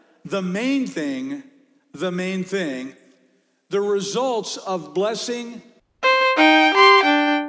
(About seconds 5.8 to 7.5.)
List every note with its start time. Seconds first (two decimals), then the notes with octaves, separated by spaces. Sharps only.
6.03 C5
6.37 D#4 G5
6.74 G4 C6
7.03 D4 G5